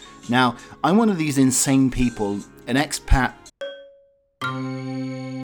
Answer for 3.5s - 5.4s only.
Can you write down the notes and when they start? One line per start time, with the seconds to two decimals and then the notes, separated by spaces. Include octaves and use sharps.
3.61 C#5
4.41 C3 C4 D6 F6 C#7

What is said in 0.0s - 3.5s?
Now, I'm one of these insane people, an expat